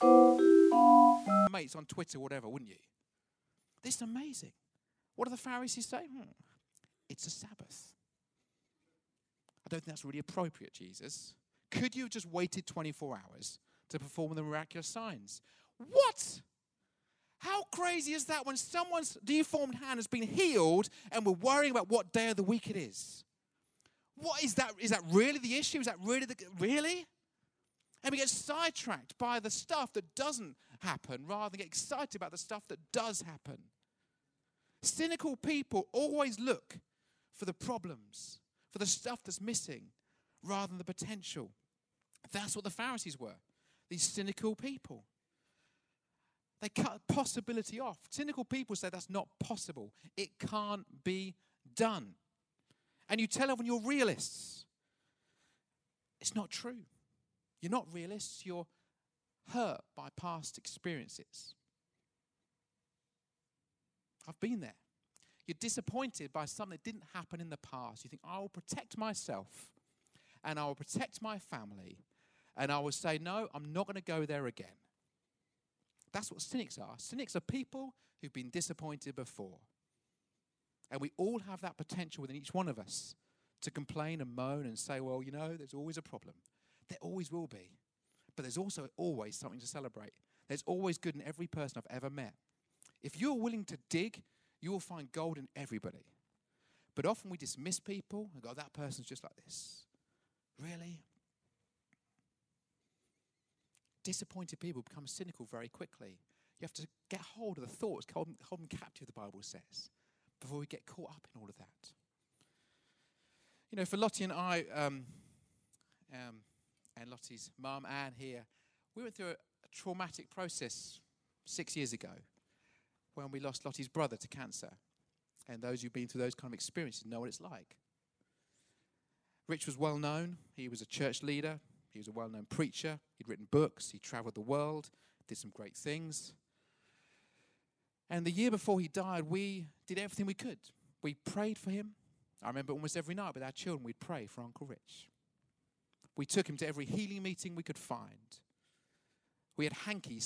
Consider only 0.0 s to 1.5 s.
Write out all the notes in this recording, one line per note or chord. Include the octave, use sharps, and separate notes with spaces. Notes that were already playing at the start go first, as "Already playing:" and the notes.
B3 E4 B4 C5 F#5 D6
E4 G4
B3 D4 F5 F#5 B5
G3 D#5 E6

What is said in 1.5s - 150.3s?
mates on Twitter or whatever, wouldn't you? This is amazing. What do the Pharisees say? Hmm, it's a Sabbath. I don't think that's really appropriate, Jesus. Could you have just waited 24 hours to perform the miraculous signs? What? How crazy is that when someone's deformed hand has been healed and we're worrying about what day of the week it is? What is that? Is that really the issue? Is that really the really? And we get sidetracked by the stuff that doesn't happen rather than get excited about the stuff that does happen. Cynical people always look for the problems, for the stuff that's missing, rather than the potential. That's what the Pharisees were these cynical people. They cut possibility off. Cynical people say that's not possible, it can't be done. And you tell everyone you're realists. It's not true. You're not realists, you're hurt by past experiences. I've been there. You're disappointed by something that didn't happen in the past. You think, I will protect myself and I will protect my family and I will say, no, I'm not going to go there again. That's what cynics are. Cynics are people who've been disappointed before. And we all have that potential within each one of us to complain and moan and say, well, you know, there's always a problem. There always will be. But there's also always something to celebrate. There's always good in every person I've ever met. If you're willing to dig, you will find gold in everybody. But often we dismiss people and go, that person's just like this. Really? Disappointed people become cynical very quickly. You have to get hold of the thoughts, hold them, captive, the Bible says, before we get caught up in all of that. You know, for Lottie and I, um, um, and Lottie's mum, Anne, here, we went through a, a traumatic process six years ago when we lost Lottie's brother to cancer. And those who've been through those kind of experiences know what it's like. Rich was well known. He was a church leader. He was a well known preacher. He'd written books. He traveled the world, did some great things. And the year before he died, we did everything we could. We prayed for him. I remember almost every night with our children, we'd pray for Uncle Rich. We took him to every healing meeting we could find. We had hankies